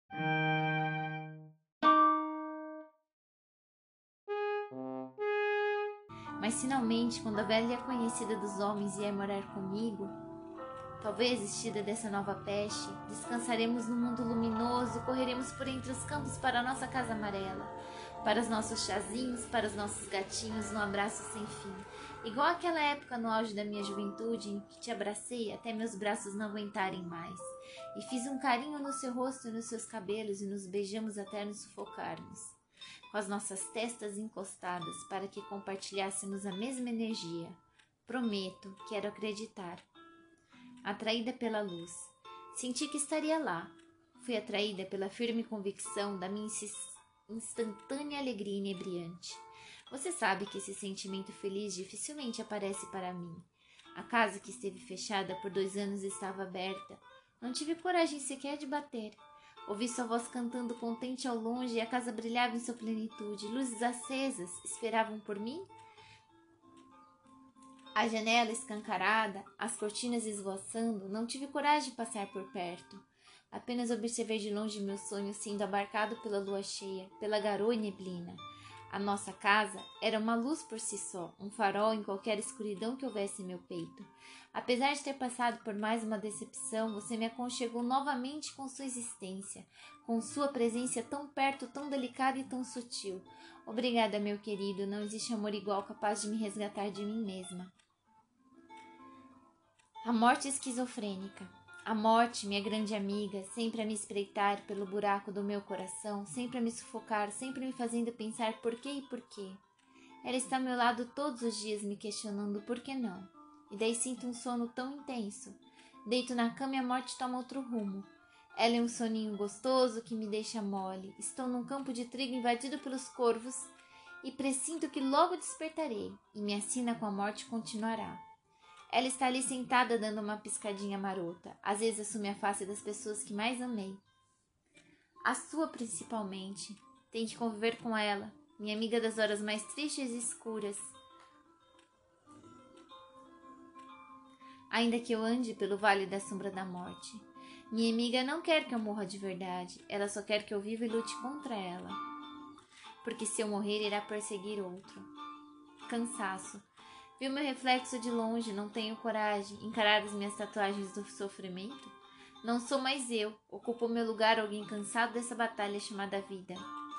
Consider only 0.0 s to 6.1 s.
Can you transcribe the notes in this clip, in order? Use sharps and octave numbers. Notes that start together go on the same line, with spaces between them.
D#3 G5
D#4 D6
G#4
C3
G#4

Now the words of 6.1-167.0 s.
mas finalmente, quando a velha conhecida dos homens vier morar comigo, Talvez, vestida dessa nova peste, descansaremos no mundo luminoso, correremos por entre os campos para a nossa casa amarela, para os nossos chazinhos, para os nossos gatinhos, num abraço sem fim. Igual aquela época no auge da minha juventude em que te abracei até meus braços não aguentarem mais, e fiz um carinho no seu rosto e nos seus cabelos e nos beijamos até nos sufocarmos, com as nossas testas encostadas para que compartilhássemos a mesma energia. Prometo, quero acreditar atraída pela luz. Senti que estaria lá. Fui atraída pela firme convicção da minha instantânea alegria inebriante. Você sabe que esse sentimento feliz dificilmente aparece para mim. A casa que esteve fechada por dois anos estava aberta. Não tive coragem sequer de bater. Ouvi sua voz cantando contente ao longe e a casa brilhava em sua plenitude. Luzes acesas esperavam por mim a janela escancarada, as cortinas esvoaçando, não tive coragem de passar por perto. Apenas observei de longe meu sonho sendo abarcado pela lua cheia, pela garoa e neblina. A nossa casa era uma luz por si só, um farol em qualquer escuridão que houvesse em meu peito. Apesar de ter passado por mais uma decepção, você me aconchegou novamente com sua existência, com sua presença tão perto, tão delicada e tão sutil. Obrigada, meu querido, não existe amor igual capaz de me resgatar de mim mesma. A morte esquizofrênica. A morte, minha grande amiga, sempre a me espreitar pelo buraco do meu coração, sempre a me sufocar, sempre me fazendo pensar por que e por quê. Ela está ao meu lado todos os dias me questionando por que não. E daí sinto um sono tão intenso. Deito na cama e a morte toma outro rumo. Ela é um soninho gostoso que me deixa mole. Estou num campo de trigo invadido pelos corvos e presinto que logo despertarei e minha sina com a morte continuará. Ela está ali sentada dando uma piscadinha marota. Às vezes assume a face das pessoas que mais amei. A sua principalmente. Tem que conviver com ela, minha amiga das horas mais tristes e escuras. Ainda que eu ande pelo vale da sombra da morte. Minha amiga não quer que eu morra de verdade, ela só quer que eu viva e lute contra ela. Porque se eu morrer, irá perseguir outro. Cansaço. Vi meu reflexo de longe, não tenho coragem. Encarar as minhas tatuagens do sofrimento? Não sou mais eu. Ocupou meu lugar alguém cansado dessa batalha chamada vida.